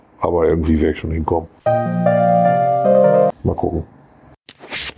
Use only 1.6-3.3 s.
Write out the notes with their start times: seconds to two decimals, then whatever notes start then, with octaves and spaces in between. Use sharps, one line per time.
1.66 A#2 D#5 G5
1.86 F3
2.06 A#2 D5 F5
2.26 F3
2.45 C3 D5 F5
2.65 C3
2.84 G3 C5 D#5
2.95 C5 D#5
3.04 D#3 A#4 D5
3.14 C5 D#5